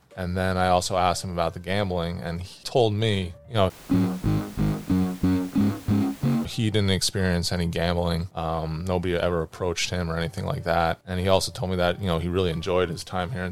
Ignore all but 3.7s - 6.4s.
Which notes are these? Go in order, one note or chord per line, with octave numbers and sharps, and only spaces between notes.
G#2 F#3 C#4
G#1 G#2 D#3
G#1 G#2 D#3
F#2 F#3 C#4
F#2 F#3 C#4
G#2 G#3 C#4
G#2 G#3 C#4
C#3 A#3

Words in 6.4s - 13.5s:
he didn't experience any gambling. Um, nobody ever approached him or anything like that. And he also told me that, you know, he really enjoyed his time here in